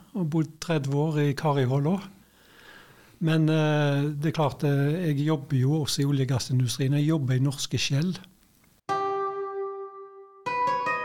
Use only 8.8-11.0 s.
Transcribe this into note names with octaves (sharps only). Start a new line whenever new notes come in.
G4
B4
C#5
D#5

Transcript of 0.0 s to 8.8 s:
og bodd 30 år i Kariholla. Men eh, det er klart, eh, jeg jobber jo også i olje- og gassindustrien. Jeg jobber i Norske Skjell.